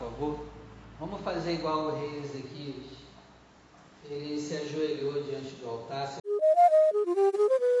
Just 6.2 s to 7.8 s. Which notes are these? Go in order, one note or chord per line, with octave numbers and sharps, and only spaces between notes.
G#4
D#5
F5
D#5
G#4
F4
G4
G4
G#4
C5
B4